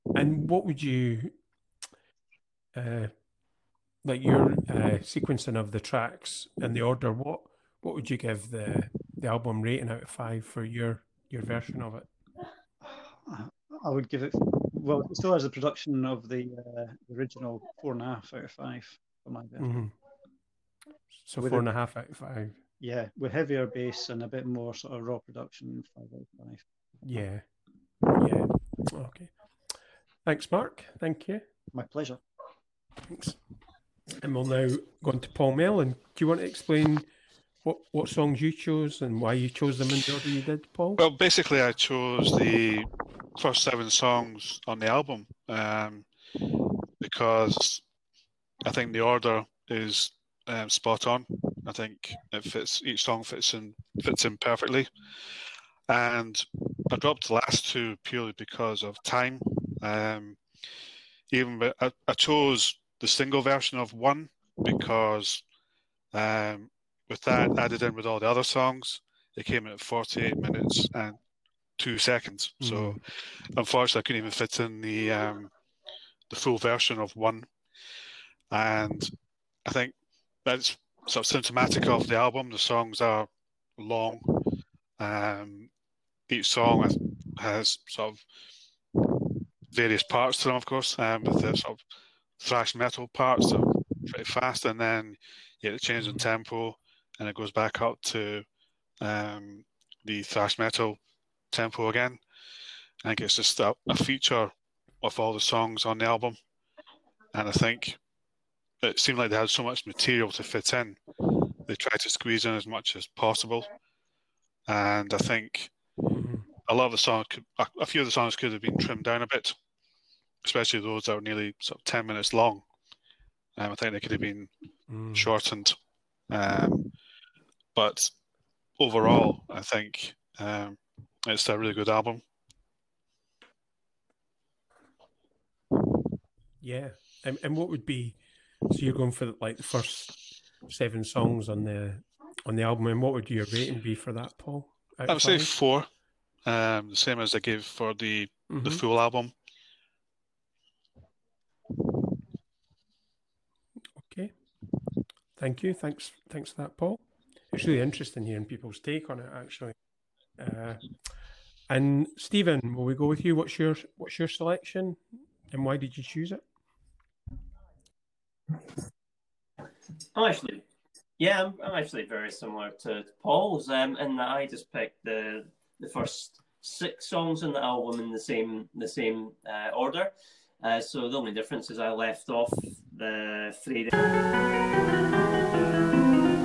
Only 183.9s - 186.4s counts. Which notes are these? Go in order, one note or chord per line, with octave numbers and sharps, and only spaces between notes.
F#3 G#4
A4
B3 B4
A#4
E3 G4
F4
F#4
G#3 G4
F#4
E3 F4
E4
C4 E4
D#4
F4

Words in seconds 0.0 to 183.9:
and what would you, uh, like your uh, sequencing of the tracks and the order? What what would you give the the album rating out of five for your your version of it? I would give it. Well, it still has the production of the uh, original four and a half out of five for my bit. hmm So With four a- and a half out of five. Yeah, with heavier bass and a bit more sort of raw production, five out of five. Yeah. Yeah. Okay. Thanks, Mark. Thank you. My pleasure. Thanks. And we'll now go on to Paul Mellon. Do you want to explain what, what songs you chose and why you chose them in the order you did, Paul? Well, basically, I chose the first seven songs on the album um, because I think the order is um, spot on. I think it fits each song fits in fits in perfectly. And I dropped the last two purely because of time. Um, even I, I chose the single version of one because um, with that added in with all the other songs, it came in at 48 minutes and two seconds. Mm. So unfortunately, I couldn't even fit in the um, the full version of one. And I think that's sort of symptomatic of the album. The songs are long. Um, each song has, sort of various parts to them, of course, um, with the sort of thrash metal parts that are pretty fast, and then you get a change in tempo, and it goes back up to um, the thrash metal tempo again. I think it's just a, a feature of all the songs on the album, and I think it seemed like they had so much material to fit in. They tried to squeeze in as much as possible, and I think a lot of the songs, could, a few of the songs could have been trimmed down a bit, especially those that were nearly sort of ten minutes long. Um, I think they could have been mm. shortened, um, but overall, I think um, it's a really good album. Yeah, and, and what would be so you're going for like the first seven songs on the on the album, and what would your rating be for that, Paul? I would say four, um, the same as I gave for the mm-hmm. the full album. Okay, thank you. Thanks, thanks for that, Paul. It's really interesting hearing people's take on it, actually. Uh, and Stephen, will we go with you? What's your what's your selection, and why did you choose it? I'm actually, yeah, I'm, I'm actually very similar to Paul's, um, in that I just picked the the first six songs in the album in the same the same uh, order. Uh, so the only difference is I left off the three